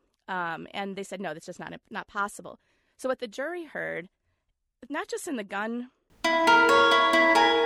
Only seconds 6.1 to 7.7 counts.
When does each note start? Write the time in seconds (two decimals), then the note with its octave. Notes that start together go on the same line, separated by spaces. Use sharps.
6.24 E4
6.47 A#4
6.69 C#5
6.91 E4
7.13 E4
7.35 A#4 G#5